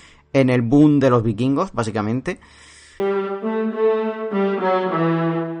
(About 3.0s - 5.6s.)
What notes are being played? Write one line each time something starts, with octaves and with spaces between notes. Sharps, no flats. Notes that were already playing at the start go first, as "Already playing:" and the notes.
Already playing: G3
A3
A3
G3
F#3
E3